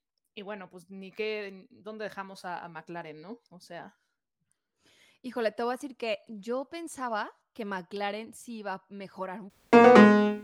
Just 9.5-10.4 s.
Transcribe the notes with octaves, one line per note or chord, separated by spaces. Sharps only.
A#3
B3
G#3